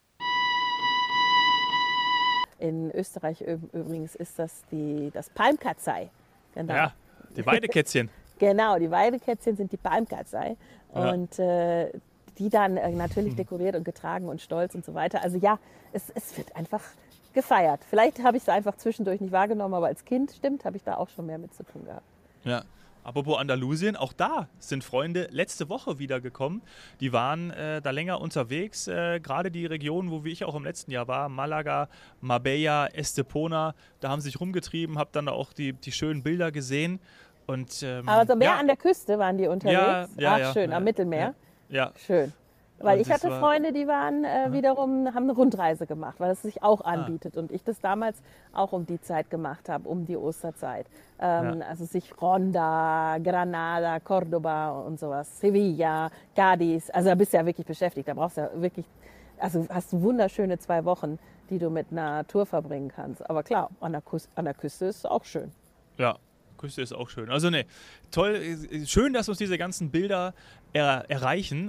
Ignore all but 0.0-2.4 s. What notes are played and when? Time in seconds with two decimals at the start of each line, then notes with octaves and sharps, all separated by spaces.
0.22 B5
0.82 B5
1.12 B5
1.72 B5